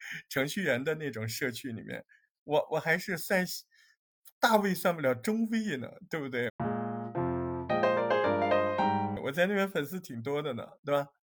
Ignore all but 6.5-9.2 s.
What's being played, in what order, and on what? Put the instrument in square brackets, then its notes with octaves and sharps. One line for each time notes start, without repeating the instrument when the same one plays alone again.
[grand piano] A#2 G#3
F2 C3 F3
A#2 F3 G#3 D#5 G5
C5 D#5
A#4 D5
G#4 C5
G2 F3 G#3 A#4 D5
F5
C5 D#5
G#2 G3 G5 A#5